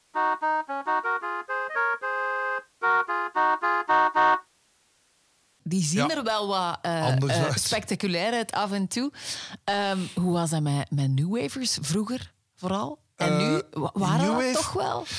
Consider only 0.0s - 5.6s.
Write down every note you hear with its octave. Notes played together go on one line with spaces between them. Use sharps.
D#4 F#4
D#4
C#4
D#4 F#4
F#4 A#4
F4 G#4
G#4 C5
D#5
A#4 C#5
G#4 C5
F#4 A#4
F4 G#4
D#4 F#4
F4 G#4
D#4 F#4
D#4 F#4